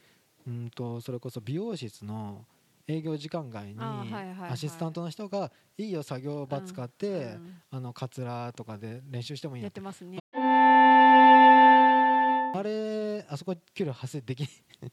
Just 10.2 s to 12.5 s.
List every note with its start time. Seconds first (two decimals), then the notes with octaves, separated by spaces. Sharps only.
10.39 C4 A5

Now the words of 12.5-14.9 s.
あれあそこ給料発生でき